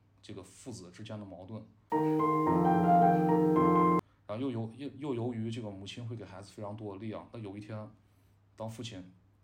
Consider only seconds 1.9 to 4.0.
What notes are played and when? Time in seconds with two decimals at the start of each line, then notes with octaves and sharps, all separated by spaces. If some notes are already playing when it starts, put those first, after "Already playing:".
1.92 D#3 A#5
2.19 D#3 C6
2.46 F2 A#5
2.65 G5
2.75 F2
2.84 F5
3.01 D#3 G5
3.29 D#3 A#5
3.56 F2 C6
3.75 C6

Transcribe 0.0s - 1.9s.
这个父子之间的矛盾，